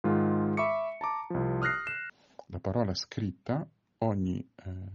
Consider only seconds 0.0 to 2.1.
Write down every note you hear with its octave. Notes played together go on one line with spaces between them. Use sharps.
G#2 D#3 G#3 F4
E5 B5 C#6 D6 C#7
A5 A#5 D6
C2 F3
D#6 F6 F#6 A#6 C7
E7